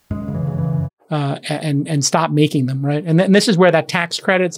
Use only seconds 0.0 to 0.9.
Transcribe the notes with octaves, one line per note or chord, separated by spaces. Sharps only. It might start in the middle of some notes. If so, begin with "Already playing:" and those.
F#2 G#3
C#3
E3
C#3
E3
F#2